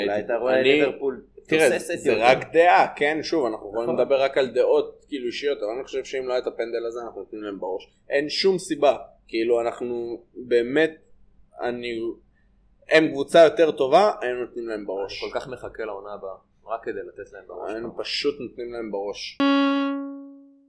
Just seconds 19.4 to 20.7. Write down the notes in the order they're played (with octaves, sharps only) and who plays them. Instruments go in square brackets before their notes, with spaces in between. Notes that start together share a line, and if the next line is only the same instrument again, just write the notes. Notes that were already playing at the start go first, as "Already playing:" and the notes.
Already playing: [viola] C#4